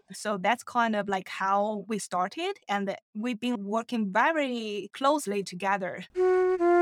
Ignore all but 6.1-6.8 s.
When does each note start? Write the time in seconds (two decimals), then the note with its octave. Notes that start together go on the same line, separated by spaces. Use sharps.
6.16 F#4
6.59 F4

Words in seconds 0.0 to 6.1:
So that's kind of like how we started, and we've been working very closely together